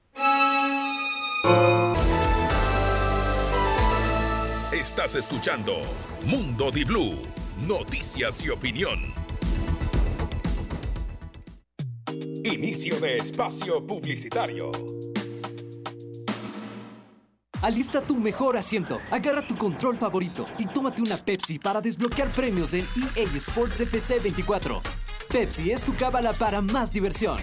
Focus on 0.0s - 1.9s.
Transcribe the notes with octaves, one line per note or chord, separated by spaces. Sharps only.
C#4 E6
D#6
A2 F3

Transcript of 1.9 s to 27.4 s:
Estás escuchando Mundo Di Blue, noticias y opinión. Inicio de espacio publicitario. Alista tu mejor asiento, agarra tu control favorito y tómate una Pepsi para desbloquear premios en EA Sports FC 24. Pepsi es tu cábala para más diversión.